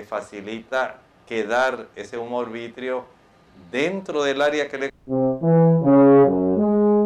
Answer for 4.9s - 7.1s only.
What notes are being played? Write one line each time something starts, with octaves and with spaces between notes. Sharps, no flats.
C3
E3
C#3
F#2
G#3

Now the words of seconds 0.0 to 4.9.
facilita quedar ese humor vítreo dentro del área que le